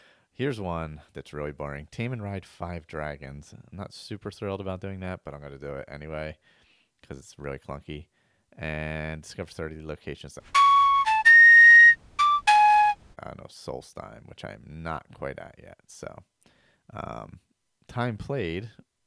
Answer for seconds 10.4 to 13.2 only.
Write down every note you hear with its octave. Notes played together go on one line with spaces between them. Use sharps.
C#6
A5
A#6
D6
G#5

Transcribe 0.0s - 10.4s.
Here's one that's really boring. Tame and ride five dragons. I'm not super thrilled about doing that, but I'm going to do it anyway because it's really clunky. And discover 30 locations.